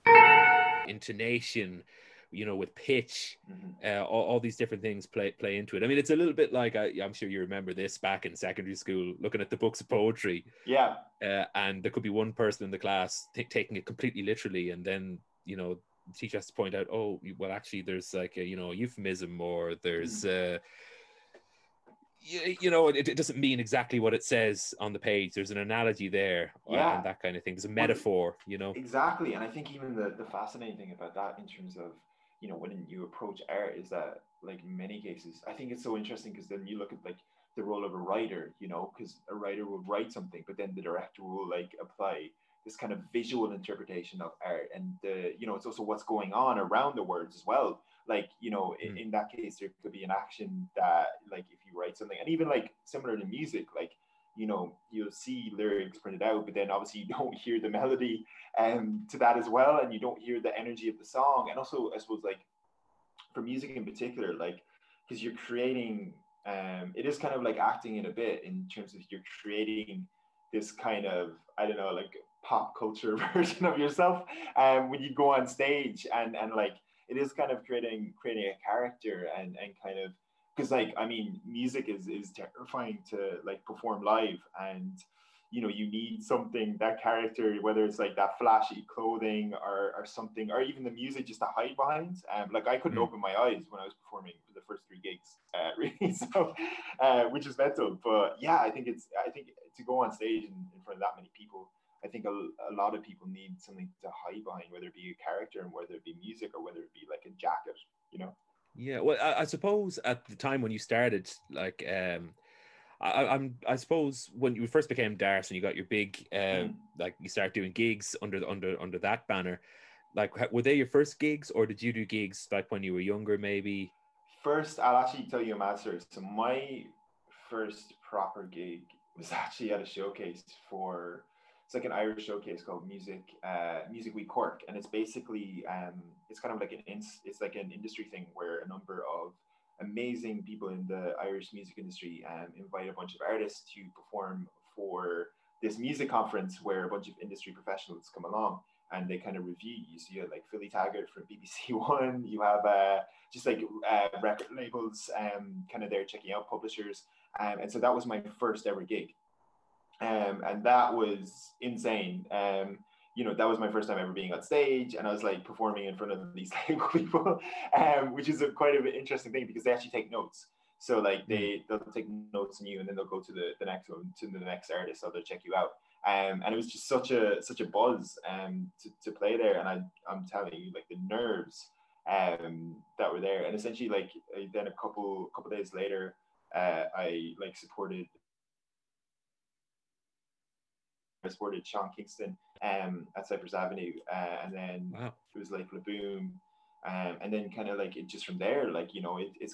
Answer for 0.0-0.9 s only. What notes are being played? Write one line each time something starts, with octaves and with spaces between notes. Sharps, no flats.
A#4
A4
F#5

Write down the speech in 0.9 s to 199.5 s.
intonation, you know, with pitch, Mhm. uh, all, all these different things play play into it. I mean, it's a little bit like I, I'm sure you remember this back in secondary school, looking at the books of poetry, yeah uh, and there could be one person in the class t- taking it completely literally, and then you know teacher has to point out, oh, well, actually, there's like a you know euphemism or there's uh, you, you know it, it doesn't mean exactly what it says on the page. There's an analogy there, uh, Yeah. and that kind of thing. There's a metaphor, you know. Exactly, and I think even the the fascinating thing about that in terms of you know when you approach art is that like in many cases I think it's so interesting because then you look at like the role of a writer, you know, because a writer will write something, but then the director will like apply this kind of visual interpretation of art, and the you know it's also what's going on around the words as well. Like you know, in, Mm. in that case, there could be an action that like if you write something, and even like similar to music, like you know you'll see lyrics printed out, but then obviously you don't hear the melody um, to that as well, and you don't hear the energy of the song, and also I suppose like for music in particular, like because you're creating, um, it is kind of like acting in a bit in terms of you're creating this kind of I don't know like pop culture version of yourself um, when you go on stage and and like it is kind of creating creating a character and and kind of because like I mean, music is is terrifying to like perform live, and you know you need something that character, whether it's like that flashy clothing or or something, or even the music just to hide behind. Um, like I couldn't mm. open my eyes when I was performing for the first three gigs, uh, really, so uh, which is mental. But yeah, I think it's I think to go on stage in, in front of that many people. I think a, a lot of people need something to hide behind, whether it be a character and whether it be music or whether it be like a jacket, you know. Yeah, well, I, I, suppose at the time when you started, like, um, I, I'm, I suppose when you first became Darce and you got your big, uh, mm. like, you start doing gigs under under under that banner. Like, were they your first gigs, or did you do gigs like when you were younger, maybe? First, I'll actually tell you a master. So my first proper gig was actually at a showcase for it's like an Irish showcase called Music uh, Music Week Cork, and it's basically um, it's kind of like an it's like an industry thing where a number of amazing people in the Irish music industry um, invite a bunch of artists to perform for this music conference where a bunch of industry professionals come along and they kind of review you. So you have like Philly Taggart from BBC One, you have uh, just like uh, record labels um, kind of there checking out publishers. Um, and so that was my first ever gig um, and that was insane. Um, you know, that was my first time ever being on stage, and I was like performing in front of these label people, um, which is a quite an interesting thing because they actually take notes. So like they hmm. they'll take notes on you, and then they'll go to the, the next one to the next artist, so they'll check you out. Um, and it was just such a such a buzz um, to, to play there, and I I'm telling you, like the nerves um, that were there, and essentially like then a couple couple days later, uh, I like supported I supported Sean Kingston um, at Cyprus Avenue, uh, and then wow. it was like Laboom, um, and then kind of like it just from there, like you know, it, it's